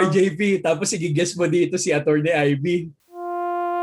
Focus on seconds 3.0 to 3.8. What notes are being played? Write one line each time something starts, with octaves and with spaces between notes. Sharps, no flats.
F4